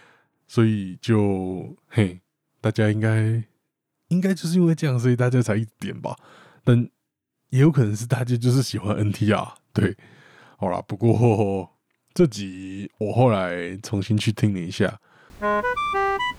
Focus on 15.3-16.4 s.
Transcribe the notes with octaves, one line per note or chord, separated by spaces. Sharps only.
G#3
B4
D6
G4
B5